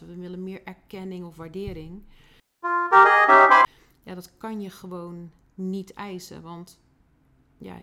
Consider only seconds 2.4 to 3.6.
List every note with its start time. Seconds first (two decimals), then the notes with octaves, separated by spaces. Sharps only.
2.63 F4
2.92 G4 A#4
3.05 G#4 D#5
3.28 C#4 D#4 G4 E5
3.51 C5 G5 G#5 B5 C6 D6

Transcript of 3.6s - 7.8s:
Ja, dat kan je gewoon niet eisen, want ja,